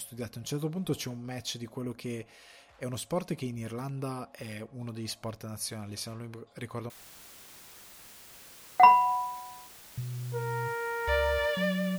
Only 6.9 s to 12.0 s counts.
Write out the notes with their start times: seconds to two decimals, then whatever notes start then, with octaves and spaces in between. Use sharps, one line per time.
8.80 F#5 B5
9.97 B2
10.34 A#4
11.07 C#2 D5
11.57 F#3